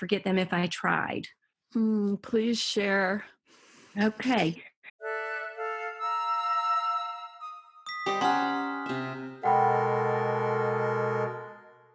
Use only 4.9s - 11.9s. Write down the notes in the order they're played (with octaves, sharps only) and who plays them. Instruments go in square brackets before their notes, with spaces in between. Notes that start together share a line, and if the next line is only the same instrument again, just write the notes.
[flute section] A4 D5 E5 F#6
A4 F5
F5 A#5 E6
D#6
[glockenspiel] D#6 B6
[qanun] G3 [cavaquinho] G4 C5 D#5 [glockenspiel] D#6
[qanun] C#4 G4 [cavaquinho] C5 F#5 A#5 [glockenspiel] C6 F6
[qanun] C3 E5
[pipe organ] B2 G#3 [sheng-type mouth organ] A4 A#4 [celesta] F#5 G5 B5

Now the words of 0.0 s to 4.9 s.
forget them if I tried. Hmm, please share. Okay.